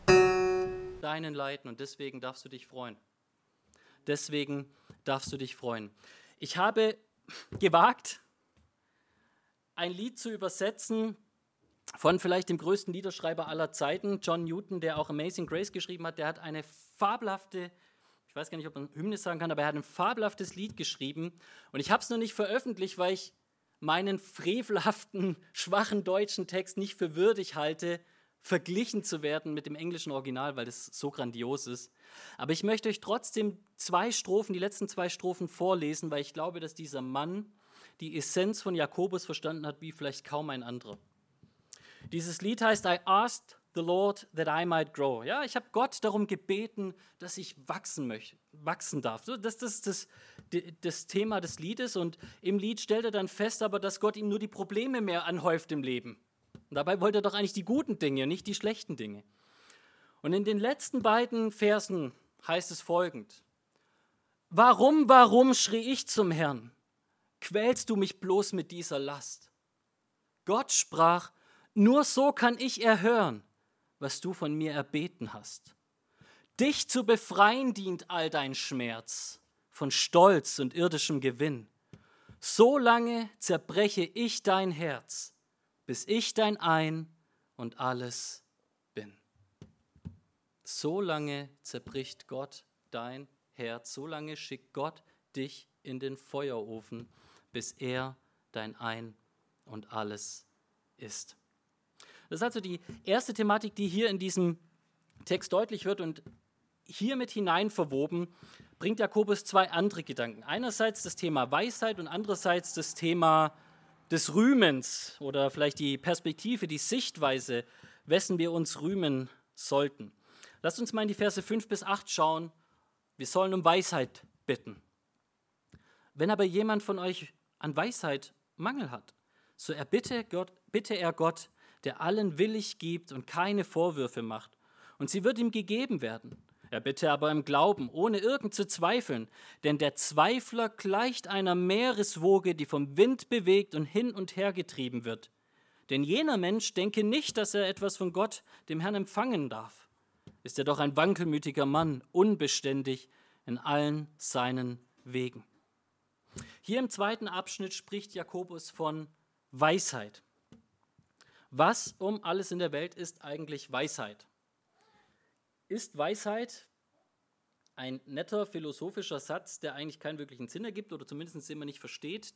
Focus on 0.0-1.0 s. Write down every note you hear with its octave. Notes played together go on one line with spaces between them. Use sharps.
F#3